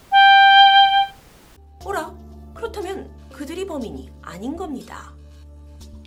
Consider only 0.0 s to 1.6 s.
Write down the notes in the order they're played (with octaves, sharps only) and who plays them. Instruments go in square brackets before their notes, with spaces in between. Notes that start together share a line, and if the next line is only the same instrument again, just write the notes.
[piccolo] G5